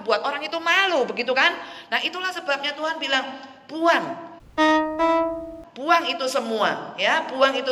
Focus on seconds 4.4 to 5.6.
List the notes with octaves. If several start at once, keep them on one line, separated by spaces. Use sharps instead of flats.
D#4
E4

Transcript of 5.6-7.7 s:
buang itu semua, ya, buang itu